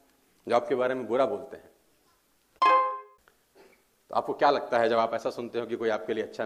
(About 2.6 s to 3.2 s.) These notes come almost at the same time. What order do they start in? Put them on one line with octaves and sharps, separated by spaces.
C6 G#4 C5